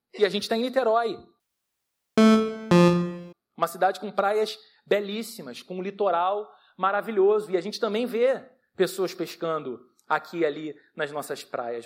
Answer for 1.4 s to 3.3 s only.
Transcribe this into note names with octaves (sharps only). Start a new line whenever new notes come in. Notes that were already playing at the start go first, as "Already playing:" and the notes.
A3
F3